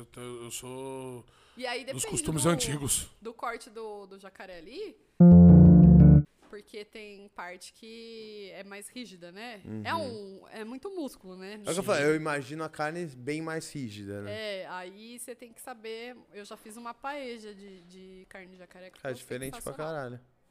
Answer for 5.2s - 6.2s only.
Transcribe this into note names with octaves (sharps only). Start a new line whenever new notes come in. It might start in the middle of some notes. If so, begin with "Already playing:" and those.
Already playing: F3
F2
D3
D2
D2
D3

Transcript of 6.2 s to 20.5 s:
porque tem parte que é mais rígida, né? É um é muito músculo, né? É o que eu falei, eu imagino a carne bem mais rígida, né? É, aí você tem que saber. Eu já fiz uma paeja de, de carne de jacaré que É diferente pra caralho.